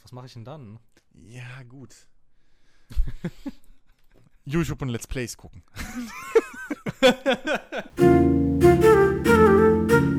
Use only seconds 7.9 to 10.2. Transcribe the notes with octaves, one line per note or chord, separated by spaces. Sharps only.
E2 C#3 E3 A#3 C#4 F4
C#2 C#3 F3 C#4 E4 F4
A4
G4
F2 E3 A3 D4 A#4
A4
G4
A4
C#2 C#3 F3 C#4 A#4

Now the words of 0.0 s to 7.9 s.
Was mache ich denn dann? Ja, gut. YouTube und Let's Plays gucken.